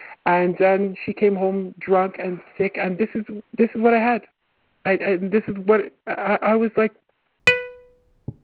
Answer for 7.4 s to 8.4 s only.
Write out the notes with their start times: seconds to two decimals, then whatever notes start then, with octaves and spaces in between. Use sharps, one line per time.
7.47 B4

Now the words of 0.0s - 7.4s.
and then she came home drunk and sick. And this is this is what I had. I, and this is what I, I was like,